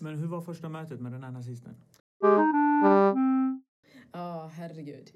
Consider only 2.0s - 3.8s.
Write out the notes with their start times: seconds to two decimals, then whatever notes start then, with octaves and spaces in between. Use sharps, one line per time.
2.23 G#3 G4
2.38 D#4
2.53 D4
2.82 G3
3.11 C4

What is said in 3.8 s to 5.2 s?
Ja, herregud.